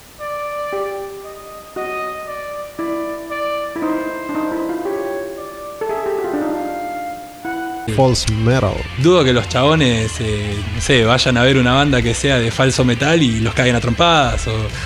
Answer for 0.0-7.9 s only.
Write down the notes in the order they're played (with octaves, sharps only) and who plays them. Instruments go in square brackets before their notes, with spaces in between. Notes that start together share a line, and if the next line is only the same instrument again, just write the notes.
[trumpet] D5
[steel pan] G4
[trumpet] D#5
[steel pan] F#4 [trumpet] D#5
[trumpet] D5
[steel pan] E4 [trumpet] D5
[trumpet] D5
[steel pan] E4
[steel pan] D#4 [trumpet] C5
[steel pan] D4
D#4
E4
F4
[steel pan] G4 [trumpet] C#5
[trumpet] D5
[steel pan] A4
[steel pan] G#4 [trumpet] E5
[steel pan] G4
F#4
F4
D4
[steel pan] D#4 [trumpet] F5
[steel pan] E4 [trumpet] F#5